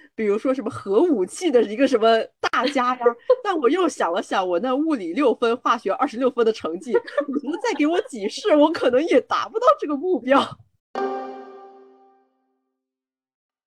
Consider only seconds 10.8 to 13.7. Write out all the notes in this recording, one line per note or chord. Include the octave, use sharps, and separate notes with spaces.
C4 G4